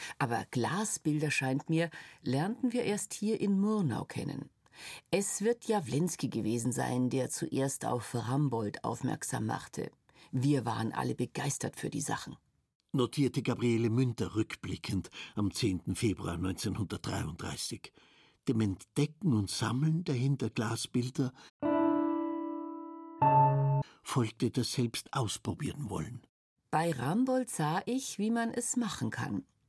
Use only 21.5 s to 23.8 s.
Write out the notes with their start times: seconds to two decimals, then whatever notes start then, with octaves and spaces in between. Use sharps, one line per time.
21.63 D4 E4
23.21 C#3 D#5 A5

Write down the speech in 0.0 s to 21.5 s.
Aber Glasbilder, scheint mir, lernten wir erst hier in Murnau kennen. Es wird Jawlensky gewesen sein, der zuerst auf Rambold aufmerksam machte. Wir waren alle begeistert für die Sachen. notierte Gabriele Münter rückblickend am 10. Februar 1933. Dem Entdecken und Sammeln der Hinterglasbilder